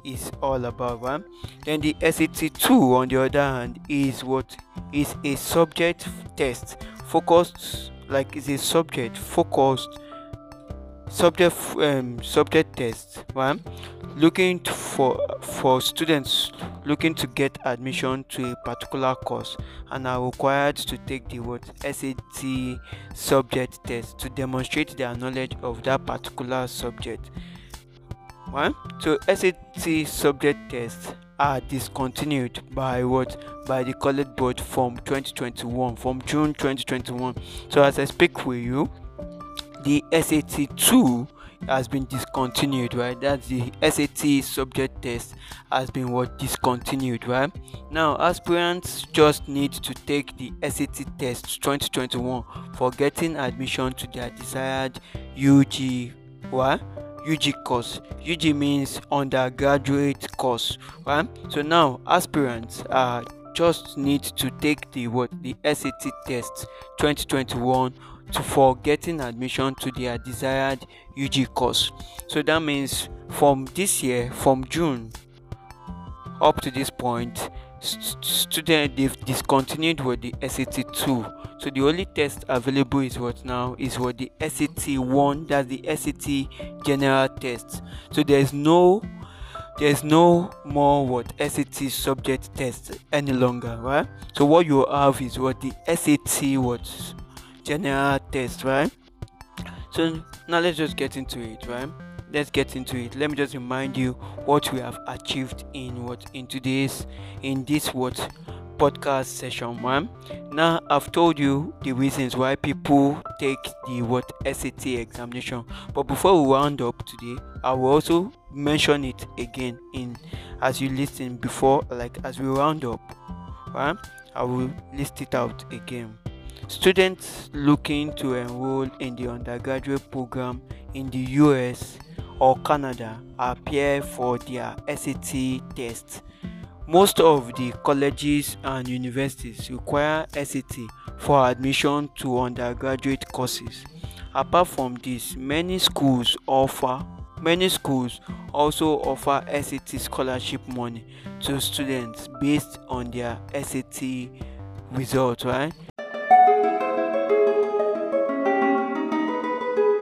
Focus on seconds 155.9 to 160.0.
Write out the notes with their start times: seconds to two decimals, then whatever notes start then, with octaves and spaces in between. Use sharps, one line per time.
155.98 D5
156.14 D5
156.31 F#5
156.47 G#4
156.63 E4
156.80 C5
156.97 E4
157.13 C#5
157.29 G#4
157.47 G#4
157.63 G#4
157.79 D#5
157.95 E4
158.12 C#5
158.29 C#4
158.46 G4
158.62 C#4
158.78 C#4
158.95 D#4
159.12 D#4
159.28 B4
159.44 B4
159.61 B4
159.77 G#4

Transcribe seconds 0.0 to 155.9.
is all about, right? Then the SAT 2, on the other hand, is what is a subject test focused, like is a subject focused subject um, subject test, one Looking for for students looking to get admission to a particular course and are required to take the what SAT subject test to demonstrate their knowledge of that particular subject. one So SAT subject tests are discontinued by what by the college board from 2021 from June 2021. So as I speak with you, the SAT 2 has been discontinued, right? That's the SAT subject test has been what discontinued, right? Now, aspirants just need to take the SAT test 2021 for getting admission to their desired UG, what? UG course. UG means undergraduate course, right? So now aspirants are just need to take the what the SAT test 2021 to for getting admission to their desired UG course. So that means from this year, from June up to this point, st- student they've discontinued with the SAT 2. So the only test available is what now is what the SAT 1, that's the SAT general test. So there's no there's no more what SAT subject test any longer, right? So what you have is what the SAT what general test, right? So now let's just get into it, right? Let's get into it. Let me just remind you what we have achieved in what in today's in this what podcast session one. Now I've told you the reasons why people take the what SAT examination. But before we round up today, I will also mention it again in as you listen before like as we round up. Right? I will list it out again. Students looking to enroll in the undergraduate program in the US or Canada appear for their SAT test. Most of the colleges and universities require SAT for admission to undergraduate courses. Apart from this, many schools offer many schools also offer SAT scholarship money to students based on their SAT result right